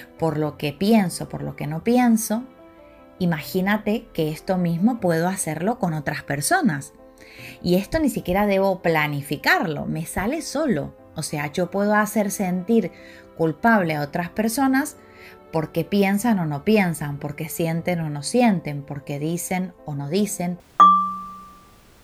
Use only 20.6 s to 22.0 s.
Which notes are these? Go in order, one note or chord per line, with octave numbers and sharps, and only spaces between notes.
D6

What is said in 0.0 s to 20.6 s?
por lo que pienso, por lo que no pienso, imagínate que esto mismo puedo hacerlo con otras personas. Y esto ni siquiera debo planificarlo, me sale solo. O sea, yo puedo hacer sentir culpable a otras personas porque piensan o no piensan, porque sienten o no sienten, porque dicen o no dicen,